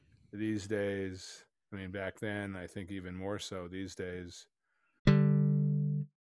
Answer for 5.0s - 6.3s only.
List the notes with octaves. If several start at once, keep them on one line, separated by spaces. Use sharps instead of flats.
D3 G3